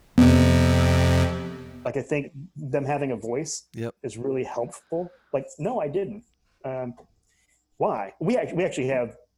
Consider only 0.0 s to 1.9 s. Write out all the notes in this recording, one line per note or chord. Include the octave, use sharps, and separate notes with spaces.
F2 C3 B3